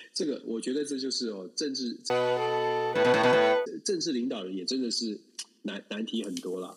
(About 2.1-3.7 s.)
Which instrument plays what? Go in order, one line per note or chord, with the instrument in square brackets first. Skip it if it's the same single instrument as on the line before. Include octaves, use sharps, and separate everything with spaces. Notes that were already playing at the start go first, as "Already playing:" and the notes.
Already playing: [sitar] B2 [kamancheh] B4
[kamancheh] A4
[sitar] A2 [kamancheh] B4
[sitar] B2
A2
[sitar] B2 [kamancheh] B4
[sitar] A2